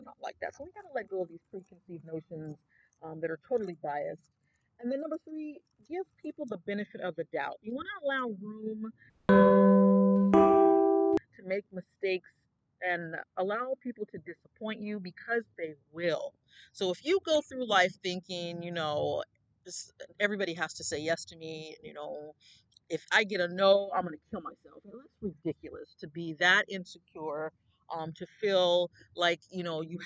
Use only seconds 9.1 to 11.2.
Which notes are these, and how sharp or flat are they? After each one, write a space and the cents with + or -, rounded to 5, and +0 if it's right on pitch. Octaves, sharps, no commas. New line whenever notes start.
G3 +0 B4 +35
E4 +0 G4 +0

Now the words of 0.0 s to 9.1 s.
not like that. So we got to let go of these preconceived notions um, that are totally biased. And then number three, give people the benefit of the doubt. You want to allow room